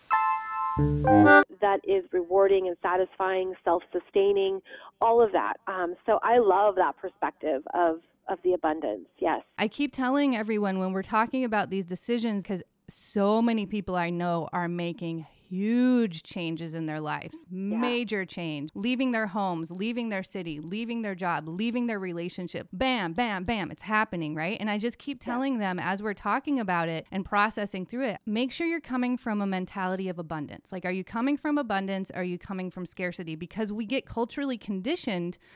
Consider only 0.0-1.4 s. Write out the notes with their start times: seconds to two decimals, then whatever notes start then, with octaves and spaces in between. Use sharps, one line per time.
0.11 A5 C6 E6
0.76 C#2 D3
1.04 G#2 C5 G5
1.24 D4 G4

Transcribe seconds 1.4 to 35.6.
that is rewarding and satisfying, self-sustaining, all of that. Um, so I love that perspective of of the abundance. Yes. I keep telling everyone when we're talking about these decisions because so many people I know are making huge changes in their lives, yeah. major change, leaving their homes, leaving their city, leaving their job, leaving their relationship. Bam, bam, bam, it's happening, right? And I just keep telling yeah. them as we're talking about it and processing through it, make sure you're coming from a mentality of abundance. Like, are you coming from abundance? Are you coming from scarcity? Because we get culturally conditioned